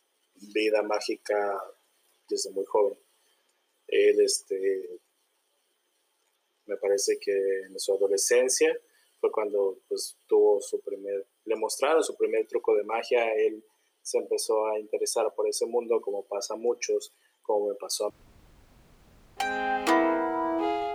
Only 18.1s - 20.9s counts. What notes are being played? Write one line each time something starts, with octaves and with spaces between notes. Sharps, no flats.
G#3 C4 G5
A#3 B3 E4
G#4 F5